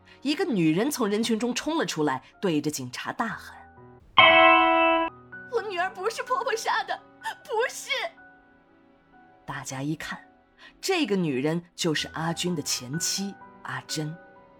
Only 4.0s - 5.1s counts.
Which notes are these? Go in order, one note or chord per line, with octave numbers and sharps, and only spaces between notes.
E4 E5 F#5 C6